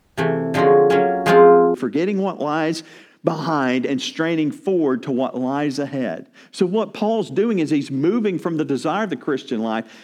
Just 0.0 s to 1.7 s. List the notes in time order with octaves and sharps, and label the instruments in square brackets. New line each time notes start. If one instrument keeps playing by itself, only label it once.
[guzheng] C3 E3 A3
D3 F3 G#3 C#4 F#4
F#3 A#3 C#4
F3 G#3 C4 F4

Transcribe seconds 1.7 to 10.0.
forgetting what lies behind and straining forward to what lies ahead. So what Paul's doing is he's moving from the desire of the Christian life